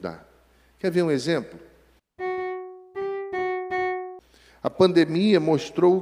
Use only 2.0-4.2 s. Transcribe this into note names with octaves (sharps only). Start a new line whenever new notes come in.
F#4
G4
F#4
F#4